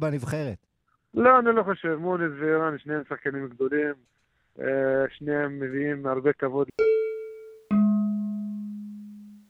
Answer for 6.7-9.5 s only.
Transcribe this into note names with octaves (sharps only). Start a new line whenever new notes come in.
A4
G#3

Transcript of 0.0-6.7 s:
בנבחרת? לא, אני לא חושב. מונס וערן, שניהם שחקנים גדולים. אה, שניהם מביאים הרבה כבוד